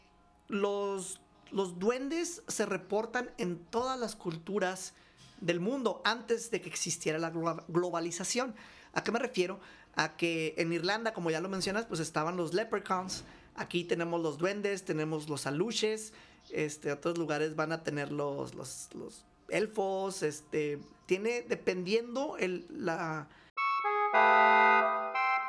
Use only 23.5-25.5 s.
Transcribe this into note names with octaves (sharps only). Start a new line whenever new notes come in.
C#6 E6
G#4
A3 G4 B4 E5 F5 D#6
G5 C6 E6